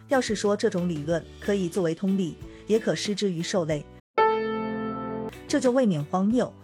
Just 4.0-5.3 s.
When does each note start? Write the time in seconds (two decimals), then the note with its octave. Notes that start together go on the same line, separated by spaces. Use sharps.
4.18 D2 C3 F3 A3 C4 A4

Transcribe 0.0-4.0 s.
要是说这种理论可以作为通例，也可施之于兽类，